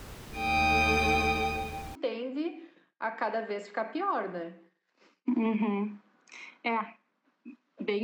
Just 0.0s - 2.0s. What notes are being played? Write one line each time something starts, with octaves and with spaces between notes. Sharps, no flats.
D#2 A3 G5 D#6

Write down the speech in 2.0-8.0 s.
tende a cada vez ficar pior, né? Uhum. É, bem